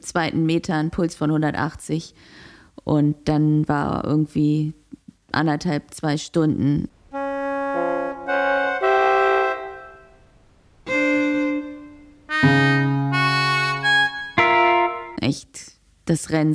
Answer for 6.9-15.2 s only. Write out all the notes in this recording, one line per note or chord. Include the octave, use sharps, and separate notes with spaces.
C#4
F3
C#4 C5 F#5
G4 C5 E5
D4 C5
D#4
C#3
F#4
G#5
F4 A#4 E5